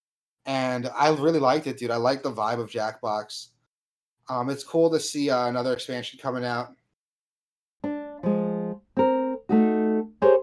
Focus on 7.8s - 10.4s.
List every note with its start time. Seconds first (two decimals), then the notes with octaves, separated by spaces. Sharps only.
7.84 D4
8.23 F3 G#3
8.97 C4 A#4
9.49 A3 D#4 F#4
10.22 G4 G#4 A#4 C5 C#5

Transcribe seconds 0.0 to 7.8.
and I really liked it, dude. I like the vibe of Jackbox. Um, it's cool to see uh, another expansion coming out.